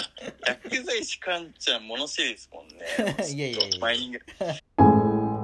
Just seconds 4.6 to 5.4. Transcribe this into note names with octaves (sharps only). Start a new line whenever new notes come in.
A1 A2 G#3 G#5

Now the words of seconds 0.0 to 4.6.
薬剤師かんちゃんものしいですもんね。いやいやいやマイニング。